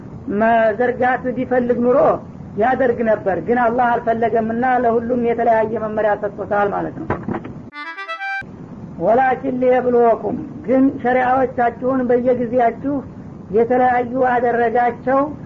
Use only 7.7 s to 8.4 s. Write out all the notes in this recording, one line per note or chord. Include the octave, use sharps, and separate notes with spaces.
D4
E4
G4
E5
G5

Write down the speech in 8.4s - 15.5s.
ወላኪን ሊየብልወኩም ግን ሸሪአዎቻችሁን በየጊዜያችሁ የተለያዩ አደረጋቸው